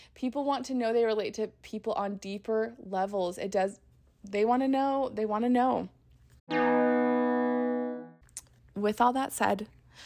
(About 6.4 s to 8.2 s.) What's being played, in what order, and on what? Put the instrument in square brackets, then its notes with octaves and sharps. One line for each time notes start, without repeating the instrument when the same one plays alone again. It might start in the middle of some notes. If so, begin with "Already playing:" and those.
[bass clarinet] E3 [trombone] B3 [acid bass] D#4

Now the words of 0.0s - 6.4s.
people want to know they relate to people on deeper levels. It does they want to know, they want to know.